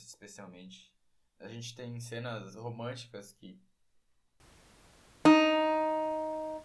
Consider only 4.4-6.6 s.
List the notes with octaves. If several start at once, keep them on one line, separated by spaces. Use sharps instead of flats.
D#4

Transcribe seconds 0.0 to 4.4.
especialmente. A gente tem cenas românticas que